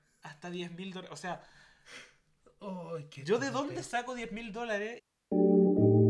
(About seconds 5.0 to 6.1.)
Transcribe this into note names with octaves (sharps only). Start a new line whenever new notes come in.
F#3 A3 D4 G4
A2 A3 D#4 G4